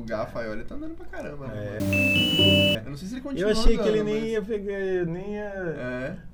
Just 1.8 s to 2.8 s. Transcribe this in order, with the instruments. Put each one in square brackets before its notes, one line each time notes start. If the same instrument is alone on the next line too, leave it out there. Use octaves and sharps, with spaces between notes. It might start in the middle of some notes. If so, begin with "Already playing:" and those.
Already playing: [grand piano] G2
[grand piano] C4 [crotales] E7
[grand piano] D#3 [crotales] F#7
[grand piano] G2 [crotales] F#7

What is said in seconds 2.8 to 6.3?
mano? Eu não sei se ele continua Eu achei que ele andando, nem mas- ia pegar, nem ia É.